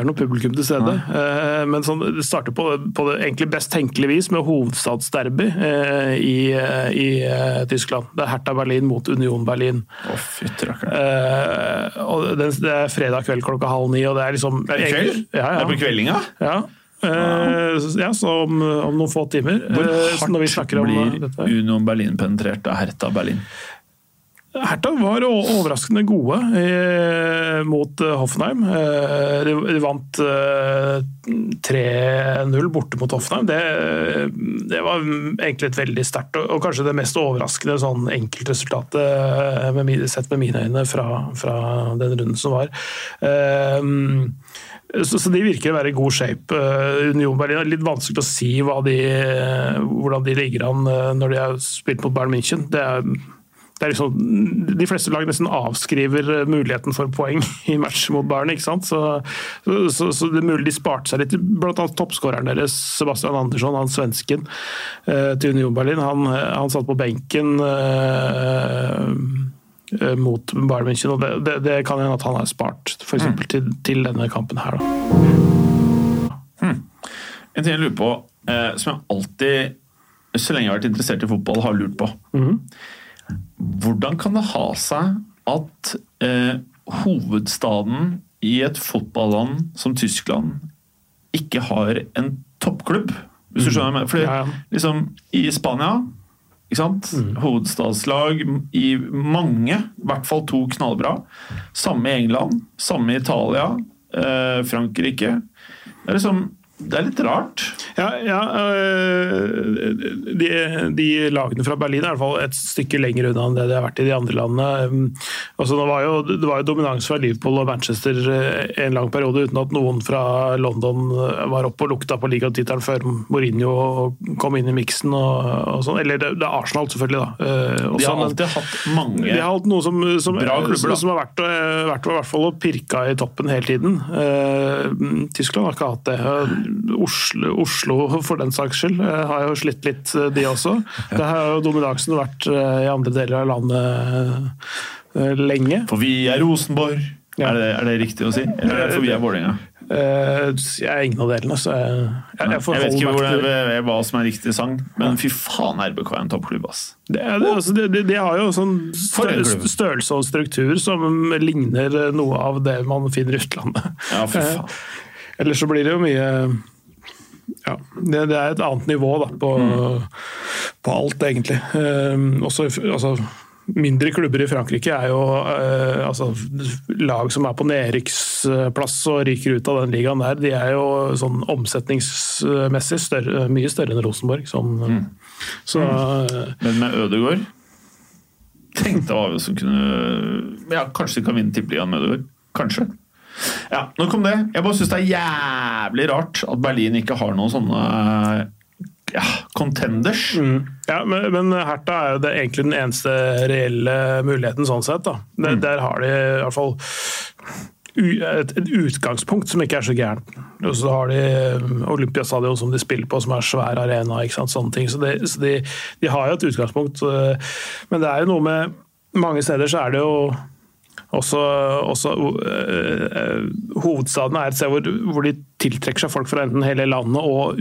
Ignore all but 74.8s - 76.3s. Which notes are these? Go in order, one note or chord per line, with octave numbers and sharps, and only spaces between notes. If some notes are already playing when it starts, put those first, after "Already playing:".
Already playing: C#4 F4
G1 F2 C3 D#3 A#3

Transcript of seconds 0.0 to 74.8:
er noe publikum til stede. Ja. Men sånn, det starter på, på det egentlig best tenkelige vis med hovedstadsderby eh, i, i eh, Tyskland. Det er Hertha Berlin mot Union Berlin. Eh, og det, det er fredag kveld klokka halv ni, og det er liksom I kveld? Ja, ja. Det er på kveldinga? ja. Eh, ja, så om, om noen få timer. Hvor hardt når vi om blir dette. Union Berlin penetrert av Hertha Berlin? Hertha var overraskende gode eh, mot eh, Hoffenheim. Eh, de, vant eh, 3-0 borte mot Hoffenheim. Det, det var egentlig et veldig sterkt og, kanskje det mest overraskende sånn enkeltresultatet eh, med, sett med mine øyne fra, fra den runden som var. Eh, så, så de virker å være i god shape. Eh, Union Berlin er litt vanskelig å si de, hvordan de ligger an eh, når de har spilt mot Bayern München. Det er liksom, de fleste lag nesten avskriver eh, muligheten for poeng i match mot Bayern. ikke sant? Så, så, så, det er mulig de sparte seg litt. Blant annet toppskåreren deres, Sebastian Andersson, han svensken eh, til Union Berlin, han, han satt på benken eh, eh, mot Bayern München, og det, det, det kan hende at han har spart for eksempel, til, til denne kampen her.